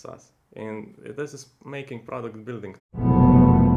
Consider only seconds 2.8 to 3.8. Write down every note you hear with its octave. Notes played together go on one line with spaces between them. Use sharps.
F#1 C2 B2 F3 A3 B3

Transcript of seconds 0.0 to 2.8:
SAS. In this is making product building